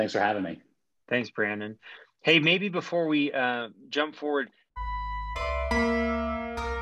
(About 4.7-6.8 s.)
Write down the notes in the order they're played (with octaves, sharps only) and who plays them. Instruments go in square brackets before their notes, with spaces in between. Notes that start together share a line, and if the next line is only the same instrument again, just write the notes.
[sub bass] G#1 [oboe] B5
[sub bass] C2 [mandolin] B4 D5 C6 [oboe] E5
[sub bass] C#2 [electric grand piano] A#3 [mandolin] B5
[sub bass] C2 [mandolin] A#4 F6 [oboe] D#6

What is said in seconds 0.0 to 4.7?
Thanks for having me. Thanks, Brandon. Hey, maybe before we uh, jump forward,